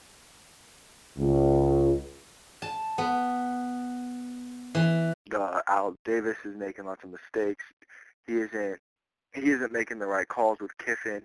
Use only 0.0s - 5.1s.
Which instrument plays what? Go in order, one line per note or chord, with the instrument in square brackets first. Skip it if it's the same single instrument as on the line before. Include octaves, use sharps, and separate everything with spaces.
[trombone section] C#2
[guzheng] A5
B3
E3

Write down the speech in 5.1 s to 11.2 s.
The Al Davis is making lots of mistakes. He isn't. He isn't making the right calls with Kiffin.